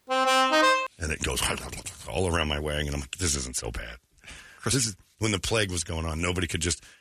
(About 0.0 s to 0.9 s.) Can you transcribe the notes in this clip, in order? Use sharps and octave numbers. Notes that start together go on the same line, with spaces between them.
C4
C4
D#4
C5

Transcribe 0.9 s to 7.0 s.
And it goes all around my wang. And I'm like, this isn't so bad. This is when the plague was going on. Nobody could just